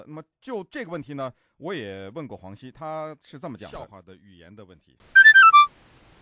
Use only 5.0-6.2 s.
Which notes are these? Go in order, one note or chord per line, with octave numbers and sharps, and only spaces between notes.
G6
A6
G6
E6
D6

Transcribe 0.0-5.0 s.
那么就这个问题呢，我也问过黄西，他是这么讲的：笑话的语言的问题。